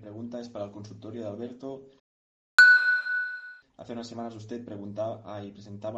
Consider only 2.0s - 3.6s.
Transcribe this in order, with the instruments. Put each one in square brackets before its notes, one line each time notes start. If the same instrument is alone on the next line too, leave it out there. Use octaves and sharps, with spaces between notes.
[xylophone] F#6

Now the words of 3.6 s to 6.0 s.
Hace unas semanas usted preguntaba ah, y presentaba